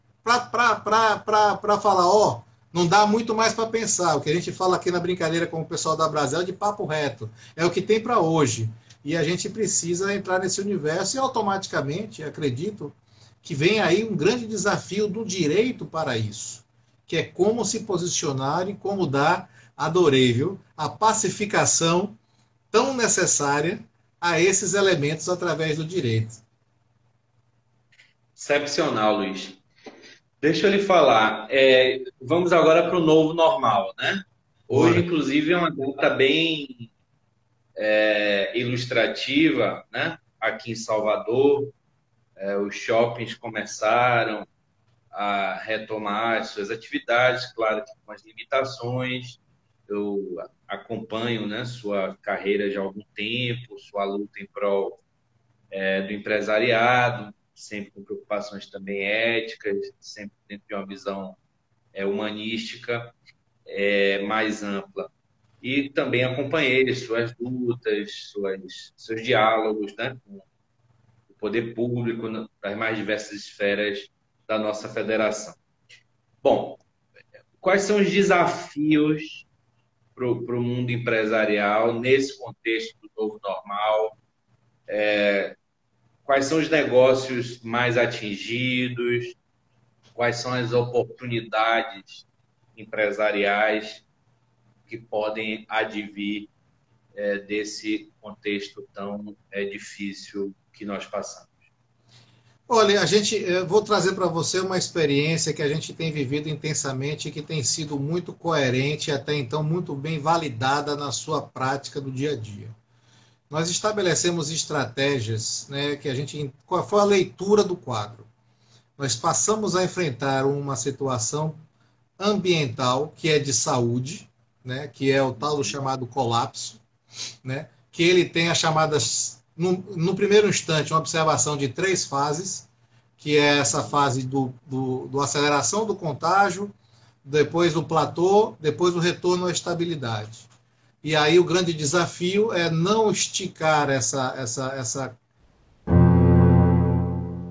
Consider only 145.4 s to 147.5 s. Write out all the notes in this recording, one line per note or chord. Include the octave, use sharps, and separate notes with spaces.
F2 B2